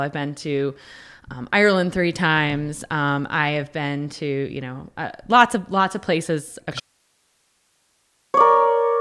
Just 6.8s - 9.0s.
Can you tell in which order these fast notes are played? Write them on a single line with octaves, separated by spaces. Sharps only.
C#5 D5 A#4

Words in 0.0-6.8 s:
I've been to um, Ireland three times. Um, I have been to, you know, uh, lots of lots of places across.